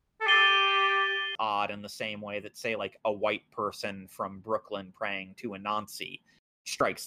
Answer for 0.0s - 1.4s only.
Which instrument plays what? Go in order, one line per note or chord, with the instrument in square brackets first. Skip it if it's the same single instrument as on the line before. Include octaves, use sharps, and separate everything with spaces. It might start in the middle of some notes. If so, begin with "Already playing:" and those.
[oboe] A4
[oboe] G4 [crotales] A6 C7 D#7 G7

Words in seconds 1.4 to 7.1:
odd in the same way that say like a white person from Brooklyn praying to Anansi strikes